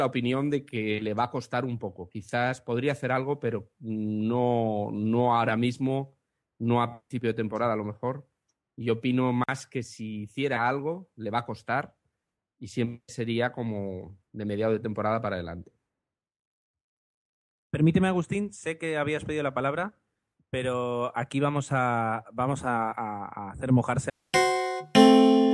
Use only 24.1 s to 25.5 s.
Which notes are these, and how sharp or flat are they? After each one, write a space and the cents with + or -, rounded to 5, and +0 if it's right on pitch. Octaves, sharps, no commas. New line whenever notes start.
F#4 +0 C5 +0
A3 +0 C4 +0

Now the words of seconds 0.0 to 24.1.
la opinión de que le va a costar un poco. Quizás podría hacer algo, pero no, no ahora mismo, no a principio de temporada a lo mejor. Yo opino más que si hiciera algo, le va a costar y siempre sería como de mediado de temporada para adelante. Permíteme, Agustín, sé que habías pedido la palabra, pero aquí vamos a, vamos a, hacer mojarse